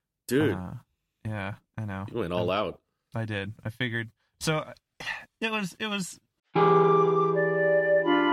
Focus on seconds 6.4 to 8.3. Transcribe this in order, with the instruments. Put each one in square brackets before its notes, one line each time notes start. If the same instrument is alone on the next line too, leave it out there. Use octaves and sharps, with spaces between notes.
[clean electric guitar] E3 G4 G#4 [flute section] D6
[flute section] D5
D4 F4 B5